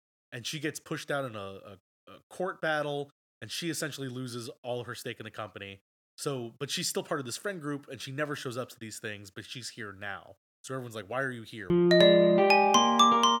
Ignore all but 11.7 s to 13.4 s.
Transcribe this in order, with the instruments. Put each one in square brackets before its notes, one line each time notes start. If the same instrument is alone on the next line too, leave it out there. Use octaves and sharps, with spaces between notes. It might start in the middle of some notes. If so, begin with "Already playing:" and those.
Already playing: [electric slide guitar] F3
[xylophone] D#5
[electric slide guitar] G#3 [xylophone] D5
[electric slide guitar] G4
[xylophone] G#5
[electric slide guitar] A#3 [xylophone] C6
[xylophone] D6
[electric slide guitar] A#4
[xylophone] C6